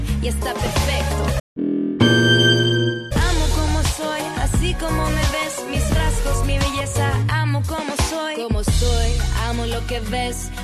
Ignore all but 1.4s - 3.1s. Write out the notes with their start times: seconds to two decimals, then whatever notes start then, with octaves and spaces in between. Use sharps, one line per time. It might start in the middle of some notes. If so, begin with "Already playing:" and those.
1.57 E1
2.01 E2 A#2 G6